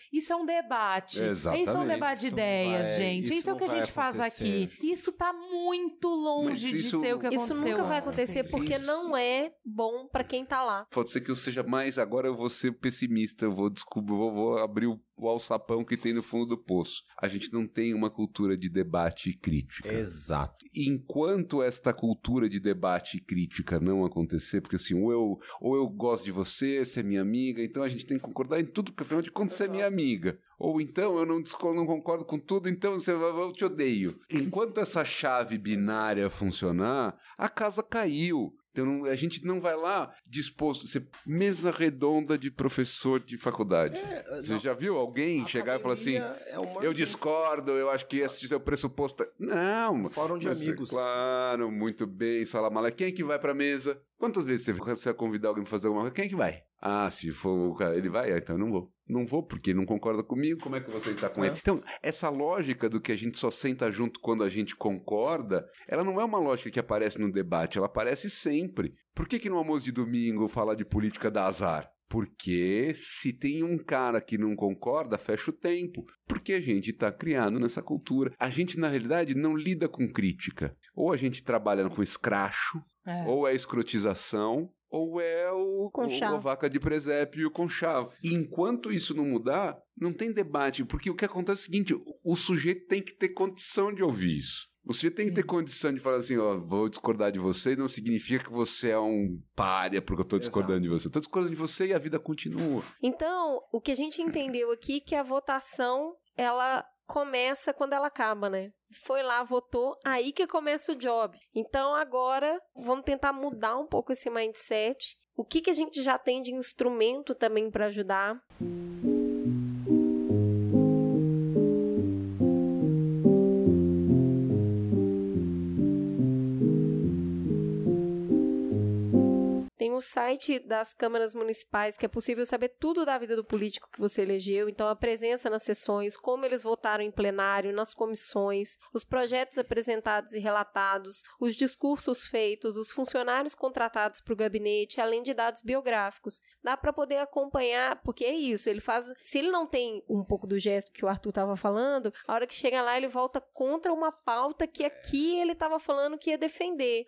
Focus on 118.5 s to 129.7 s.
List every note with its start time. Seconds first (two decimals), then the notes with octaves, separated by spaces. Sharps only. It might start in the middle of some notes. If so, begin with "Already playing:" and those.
118.60 F3
119.02 B3 D4 G#4
119.44 B2
119.86 B3 D#4 G4
120.29 G#2
120.70 D#3 G#3 C4
121.13 D#3
121.55 G#3 D4 G#4
121.97 G2
122.40 F3 C4
122.81 D#3
123.24 G3 C4 G4
123.66 F2
124.07 C3 F3
124.50 G#2
124.92 G3 D4 G4
125.34 F2
125.77 D3 G3 D4
126.18 C3
126.60 D#3 G#3 B3
127.03 F2
127.44 D#3
127.49 G#3
127.86 F3
128.29 C4 D#4 G4
128.71 G#2
129.12 G3 C4 F4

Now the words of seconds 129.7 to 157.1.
Tem o site das câmaras municipais, que é possível saber tudo da vida do político que você elegeu. Então, a presença nas sessões, como eles votaram em plenário, nas comissões, os projetos apresentados e relatados, os discursos feitos, os funcionários contratados para o gabinete, além de dados biográficos. Dá para poder acompanhar, porque é isso, ele faz. Se ele não tem um pouco do gesto que o Arthur estava falando, a hora que chega lá, ele volta contra uma pauta que aqui ele estava falando que ia defender.